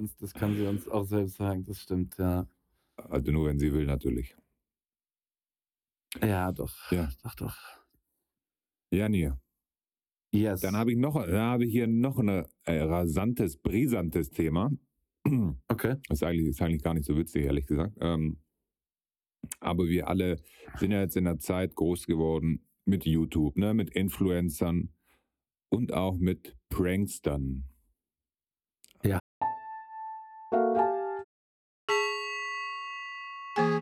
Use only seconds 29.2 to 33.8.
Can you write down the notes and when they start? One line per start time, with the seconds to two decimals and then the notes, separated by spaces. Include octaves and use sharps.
29.41 A5
30.52 A#3 F#4 A4 E5 F5
30.75 G4 F5 G#5 A5
31.89 G#4 A5 C#6 B6 F7
33.56 E3 A#3 G#4 G#5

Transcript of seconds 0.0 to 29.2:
uns, das kann sie uns auch selbst sagen. Das stimmt, ja. Also nur wenn sie will, natürlich. Ja, doch. Ja. Doch, doch. Ja, nee. Yes. Dann habe ich noch, dann habe ich hier noch ein äh, rasantes, brisantes Thema. okay. Das ist eigentlich, ist eigentlich gar nicht so witzig, ehrlich gesagt. Ähm, aber wir alle sind ja jetzt in der Zeit groß geworden mit YouTube, ne, mit Influencern und auch mit Prankstern. Ja.